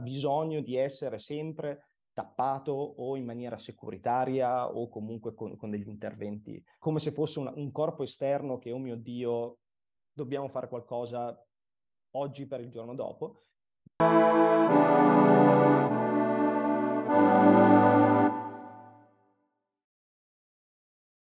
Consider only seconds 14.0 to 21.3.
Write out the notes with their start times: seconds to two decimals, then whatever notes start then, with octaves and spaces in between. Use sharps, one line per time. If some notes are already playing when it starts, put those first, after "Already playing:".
Already playing: E3 A3 E4
14.67 C#3 E3 G3 B3 D4
15.87 B2 A3 D4
17.07 A2 G3 B3 D4